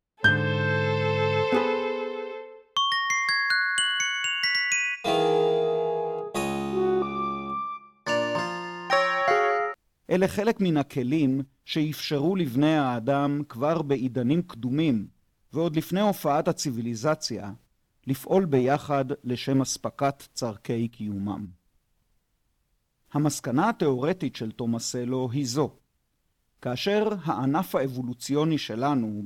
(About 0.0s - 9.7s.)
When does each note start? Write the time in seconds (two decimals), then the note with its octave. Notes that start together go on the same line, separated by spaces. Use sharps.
0.24 G#2 D3 A4 C5 G6
1.52 B3 G#4 B4
2.77 C#6
2.92 A#6
3.10 C7
3.29 G#6
3.50 F#6
3.78 F#7
4.00 C#7
4.24 F7
4.44 B6
4.55 B6
4.72 D#7
5.05 D#3 E3 A#3 G#4
6.35 C#2 C#5 D#5
6.71 F#4
7.02 D6
8.07 A#2 D4 D5 A6 F7
8.35 F3 F4 A#5
8.90 C#5 G5 E6 A#6 D7
9.28 F#4 G#4 F5